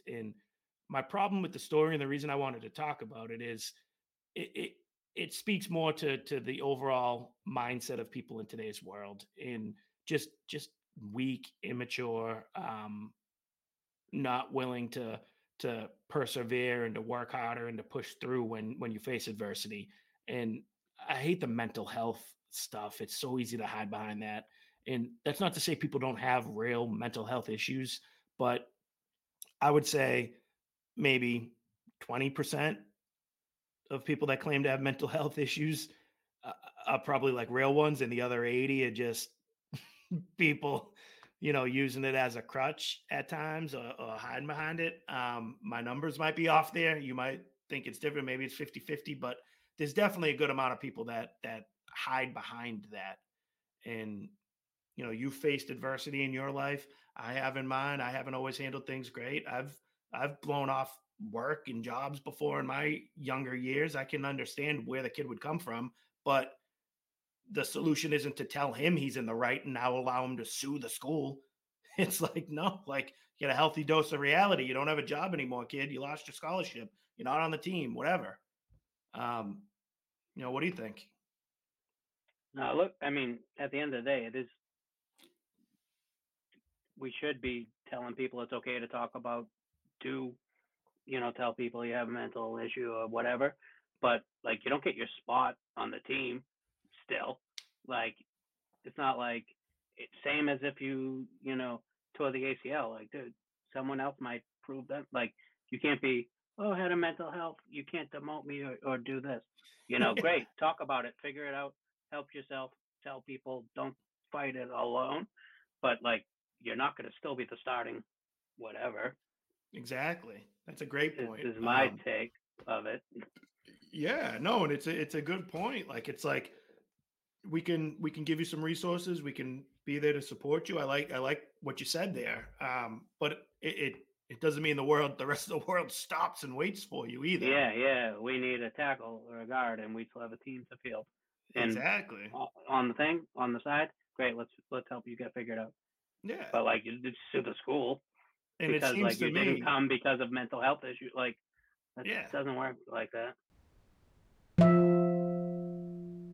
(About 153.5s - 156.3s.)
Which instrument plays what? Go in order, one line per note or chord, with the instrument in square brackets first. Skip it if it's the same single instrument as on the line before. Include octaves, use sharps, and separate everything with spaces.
[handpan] F3 E5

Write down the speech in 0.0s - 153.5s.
And my problem with the story, and the reason I wanted to talk about it, is it, it it speaks more to to the overall mindset of people in today's world and just just weak immature um not willing to to persevere and to work harder and to push through when when you face adversity. And i hate the mental health stuff. It's so easy to hide behind that. And that's not to say people don't have real mental health issues but i would say maybe 20% of people that claim to have mental health issues uh, are probably like real ones, and the other 80 are just people, you know, using it as a crutch at times or, or hiding behind it. Um, my numbers might be off there. You might think it's different. Maybe it's 50 50, but there's definitely a good amount of people that that hide behind that. And you know, you faced adversity in your life. I have in mine. I haven't always handled things great. I've I've blown off work and jobs before in my younger years. I can understand where the kid would come from, but the solution isn't to tell him he's in the right and now allow him to sue the school. It's like, no, like get a healthy dose of reality. You don't have a job anymore, kid. You lost your scholarship. You're not on the team, whatever. Um, you know, what do you think? No, look, I mean, at the end of the day, it is we should be telling people it's okay to talk about do you know, tell people you have a mental issue or whatever. But like, you don't get your spot on the team still. Like, it's not like it's same as if you, you know, tore the ACL. Like, dude, someone else might prove that. Like, you can't be, oh, I had a mental health. You can't demote me or, or do this. You know, great. Talk about it. Figure it out. Help yourself. Tell people. Don't fight it alone. But like, you're not going to still be the starting whatever. Exactly. That's a great point. This is my um, take of it. Yeah, no, and it's a it's a good point. Like it's like we can we can give you some resources. We can be there to support you. I like I like what you said there. Um, but it, it it doesn't mean the world the rest of the world stops and waits for you either. Yeah, yeah. We need a tackle or a guard, and we still have a team to field. And exactly. On the thing on the side, great. Let's let's help you get figured out. Yeah. But like, it's to the school and because like you me, didn't come because of mental health issues. Like that yeah. doesn't work like that.